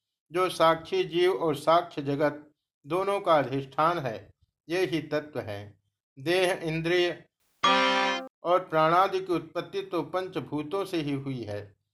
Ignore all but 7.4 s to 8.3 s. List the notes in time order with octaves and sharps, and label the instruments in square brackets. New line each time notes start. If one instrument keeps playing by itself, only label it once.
[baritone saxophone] G3 [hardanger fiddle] C4 [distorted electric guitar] F4 [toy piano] D6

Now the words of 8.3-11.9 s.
और प्राणादि की उत्पत्ति तो पंचभूतों से ही हुई है,